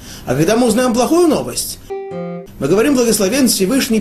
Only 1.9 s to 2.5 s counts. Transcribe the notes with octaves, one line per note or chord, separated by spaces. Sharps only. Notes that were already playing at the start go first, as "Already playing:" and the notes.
Already playing: G4
F3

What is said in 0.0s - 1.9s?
а когда мы узнаем плохую новость,